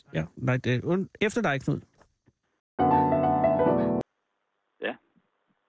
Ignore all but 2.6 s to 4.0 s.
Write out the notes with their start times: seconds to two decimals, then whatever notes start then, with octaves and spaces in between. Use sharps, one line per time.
2.79 F#2 D3 B3 F#5
2.91 A5
3.12 E5
3.23 F#5
3.44 E5
3.59 B4
3.66 E2 B2 F#3 A3 D5